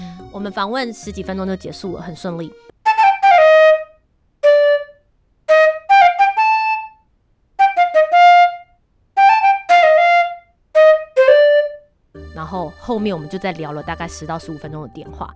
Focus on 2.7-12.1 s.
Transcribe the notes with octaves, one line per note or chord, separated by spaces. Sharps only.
A5
A5
G5
G5
F5
D#5
D5
D#5
G5
F5
G5
A5
G5
F5
D#5
F5
G5
A5
G5
F5
D#5
F5
D#5
C5
D5